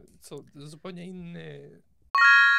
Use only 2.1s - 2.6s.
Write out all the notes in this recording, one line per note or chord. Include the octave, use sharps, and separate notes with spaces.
C#6 F6 G#6 A#6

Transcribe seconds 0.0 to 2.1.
co, zupełnie inny